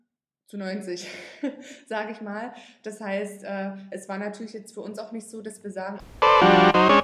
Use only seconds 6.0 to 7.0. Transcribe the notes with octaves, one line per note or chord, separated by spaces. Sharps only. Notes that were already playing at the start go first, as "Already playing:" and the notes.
A4 B4 C5 D5
F3 G3 D4 F#4
F#3 D#4 C5
G#3 C#4 D4 C#5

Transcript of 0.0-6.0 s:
zu 90, sage ich mal. Das heißt, äh, es war natürlich jetzt für uns auch nicht so, dass wir sagen,